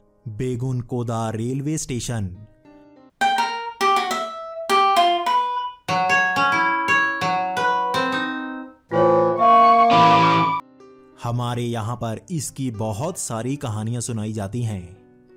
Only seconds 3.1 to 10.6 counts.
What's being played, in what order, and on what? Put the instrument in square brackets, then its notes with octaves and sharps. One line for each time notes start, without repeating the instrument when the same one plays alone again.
[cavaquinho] G5
A#4
G4
F#4
E5
G4
F4
B4
[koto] F#3
C#5
C#4
E4
C#5
F#3
B4
C4
D#4
[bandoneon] A2 E3 [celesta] F4 C5 C#5
[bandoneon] A#3 [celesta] E5 [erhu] C#6
[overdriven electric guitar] E3 C#4 [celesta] B5 [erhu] D6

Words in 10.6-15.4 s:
हमारे यहाँ पर इसकी बहुत सारी कहानियाँ सुनाई जाती हैं।